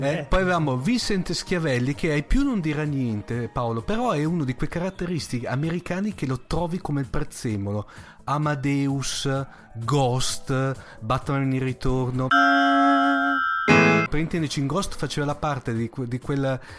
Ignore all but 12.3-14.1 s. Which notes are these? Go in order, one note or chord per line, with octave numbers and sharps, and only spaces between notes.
C#4 F5 E6 F6 G6
A2 E3 G#3 B3 C7 D#7 E7